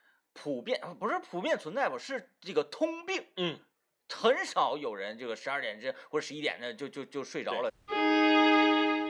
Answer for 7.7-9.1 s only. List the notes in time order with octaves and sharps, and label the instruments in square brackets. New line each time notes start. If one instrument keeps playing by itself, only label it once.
[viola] D#4 G#4